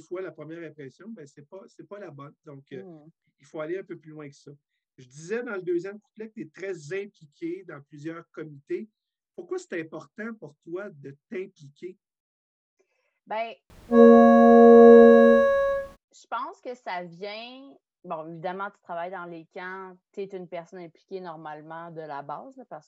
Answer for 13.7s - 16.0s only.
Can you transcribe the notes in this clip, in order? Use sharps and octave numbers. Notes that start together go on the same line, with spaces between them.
A#3 C#5